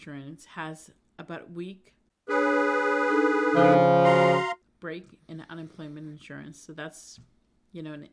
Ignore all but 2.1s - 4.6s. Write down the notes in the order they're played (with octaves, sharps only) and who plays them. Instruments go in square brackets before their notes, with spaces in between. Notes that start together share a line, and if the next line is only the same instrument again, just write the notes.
[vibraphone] D4 C#5 [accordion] G#4 B4
[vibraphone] D4 D#4 A4
[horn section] C#3 F3
[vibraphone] F#4 [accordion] F5 A#5 C6